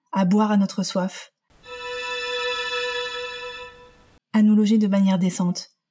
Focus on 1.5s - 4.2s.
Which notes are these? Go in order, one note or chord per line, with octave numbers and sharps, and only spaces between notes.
B4 E6 A6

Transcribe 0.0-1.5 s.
à boire à notre soif,